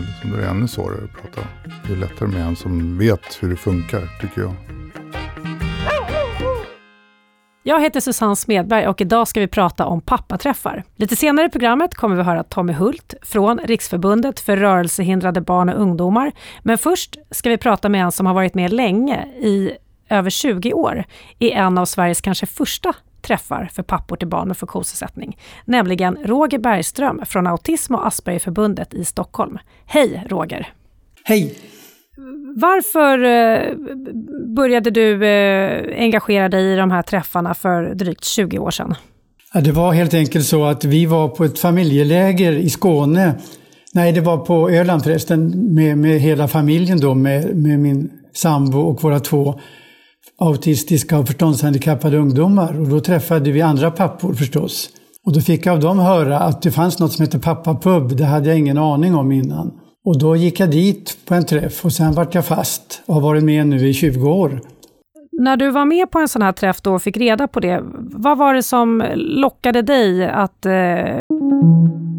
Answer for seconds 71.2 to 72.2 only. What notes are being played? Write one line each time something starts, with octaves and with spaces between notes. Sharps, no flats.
D#4
C#4
C#4
E3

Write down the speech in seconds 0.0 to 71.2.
Liksom, då är det ännu svårare att prata om. Det är lättare med en som vet hur det funkar, tycker jag. Jag heter Susanne Smedberg och idag ska vi prata om pappaträffar. Lite senare i programmet kommer vi höra Tommy Hult från Riksförbundet för rörelsehindrade barn och ungdomar. Men först ska vi prata med en som har varit med länge, i över 20 år, i en av Sveriges kanske första träffar för pappor till barn med funktionsnedsättning, nämligen Roger Bergström från Autism och Aspergerförbundet i Stockholm. Hej Roger! Hej! Varför eh, började du eh, engagera dig i de här träffarna för drygt 20 år sedan? Ja, det var helt enkelt så att vi var på ett familjeläger i Skåne. Nej, det var på Öland förresten, med, med hela familjen då, med, med min sambo och våra två autistiska och förståndshandikappade ungdomar. Och då träffade vi andra pappor förstås. Och då fick jag av dem höra att det fanns något som heter pappapub. Det hade jag ingen aning om innan. Och då gick jag dit på en träff och sen vart jag fast och har varit med nu i 20 år. När du var med på en sån här träff då och fick reda på det, vad var det som lockade dig att eh,